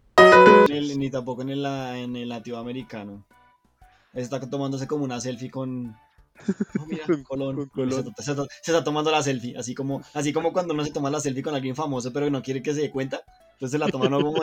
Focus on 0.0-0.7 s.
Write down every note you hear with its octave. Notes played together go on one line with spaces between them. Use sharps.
F#3 D#5
F#3 B4
G#3 B4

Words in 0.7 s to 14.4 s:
sospechas. el, ni tampoco en el, en el latinoamericano. Está tomándose como una selfie con. Oh, mira, Con- Colón. con Colón. Se, está- se está, se está tomando la selfie, así como, así como cuando uno se toma la selfie con alguien famoso, pero no quiere que se dé cuenta. Entonces se la toma uno como